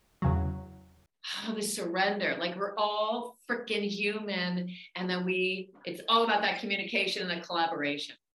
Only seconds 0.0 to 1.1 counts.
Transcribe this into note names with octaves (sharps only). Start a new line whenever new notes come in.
E2 C#3 F#3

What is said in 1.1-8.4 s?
oh, the surrender like we're all freaking human and then we it's all about that communication and the collaboration